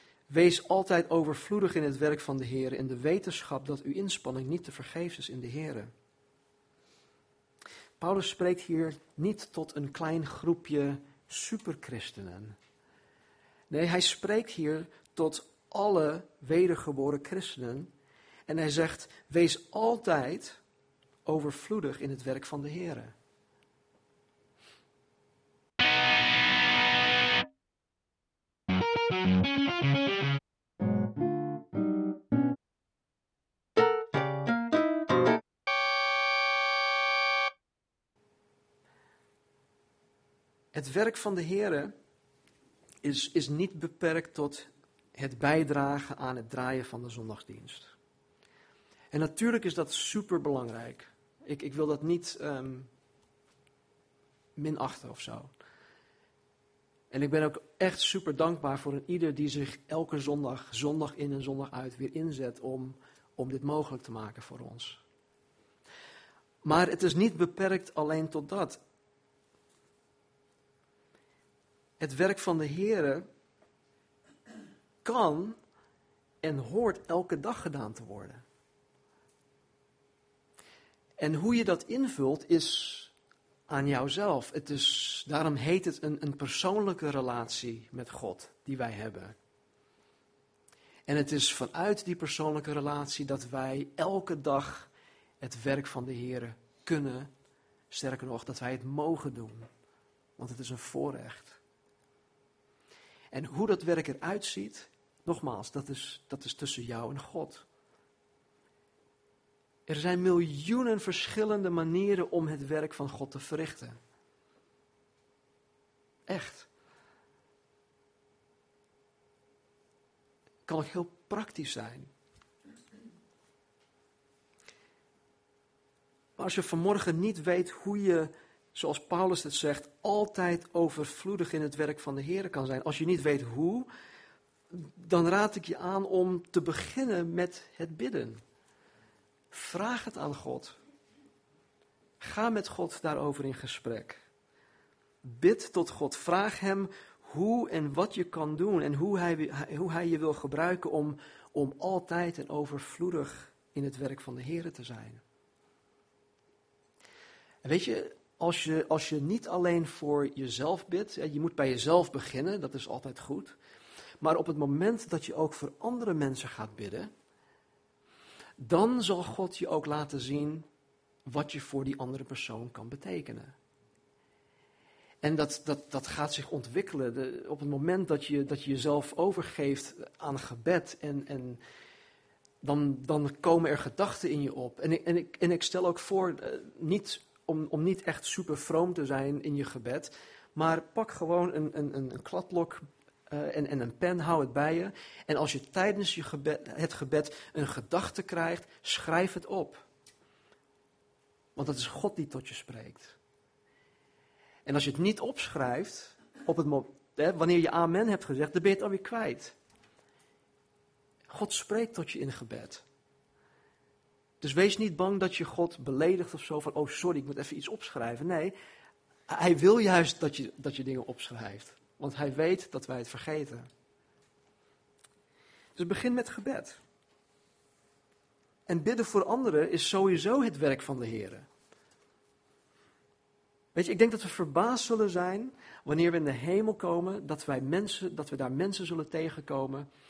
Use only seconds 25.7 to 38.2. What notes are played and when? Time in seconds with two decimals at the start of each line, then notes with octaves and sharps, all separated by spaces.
25.80 B3 D#4
28.69 F#2
28.81 A#4
28.96 A#4
29.11 F#3
29.25 F#2
29.45 C#4
29.58 C#4
29.69 F4
29.83 C#3
29.95 C#4
30.08 G3
30.22 C#3
30.79 G#2 B2 F#3 G#3
31.16 D3 A3 F4
31.73 F#3 G3 D#4
32.32 B2 B3 C#4 D4
33.77 A4 A#4 F#5 A#5
34.14 C#3 G4 D5
34.47 A#3 F5
34.72 D#4 E4 E5
35.09 G2 B2 F3 C5
35.26 A#3 D#4 E4 G4 A4 D5
35.67 C#5 G5 D6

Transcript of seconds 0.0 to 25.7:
wees altijd overvloedig in het werk van de Heer, in de wetenschap dat uw inspanning niet te vergeefs is in de Heer. Paulus spreekt hier niet tot een klein groepje superchristenen. Nee, hij spreekt hier tot alle wedergeboren christenen. En hij zegt: Wees altijd overvloedig in het werk van de Heer.